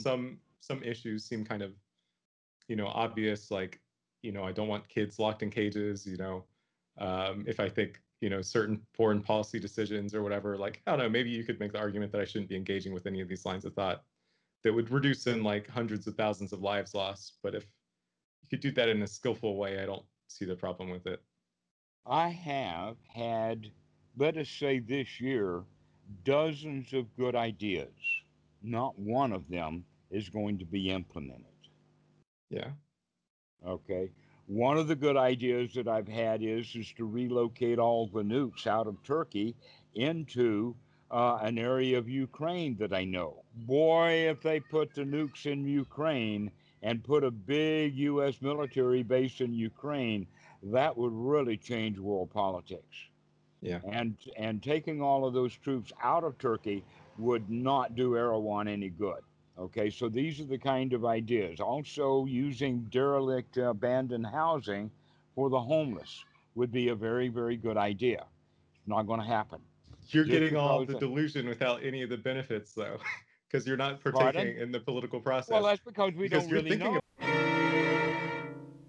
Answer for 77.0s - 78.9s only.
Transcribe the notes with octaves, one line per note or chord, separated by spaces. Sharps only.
C#3 E3 D4 E4 A#4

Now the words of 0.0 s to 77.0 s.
some some issues seem kind of, you know, obvious. Like, you know, I don't want kids locked in cages. You know, um, if I think you know certain foreign policy decisions or whatever, like I don't know, maybe you could make the argument that I shouldn't be engaging with any of these lines of thought that would reduce in like hundreds of thousands of lives lost. But if you could do that in a skillful way, I don't see the problem with it. I have had let us say this year, dozens of good ideas. Not one of them is going to be implemented. Yeah. Okay. One of the good ideas that I've had is is to relocate all the nukes out of Turkey into uh, an area of Ukraine that I know. Boy, if they put the nukes in Ukraine and put a big U.S. military base in Ukraine, that would really change world politics. Yeah. And and taking all of those troops out of Turkey would not do Erdogan any good. Okay, so these are the kind of ideas. Also, using derelict, uh, abandoned housing for the homeless would be a very, very good idea. It's not going to happen. You're Just getting all the delusion without any of the benefits, though, because you're not partaking Pardon? in the political process. Well, that's because we because don't you're really thinking know.